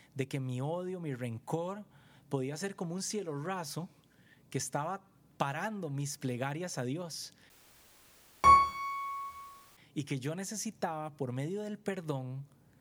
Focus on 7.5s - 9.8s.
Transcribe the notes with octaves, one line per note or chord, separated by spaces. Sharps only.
C#6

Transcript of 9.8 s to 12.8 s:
y que yo necesitaba, por medio del perdón,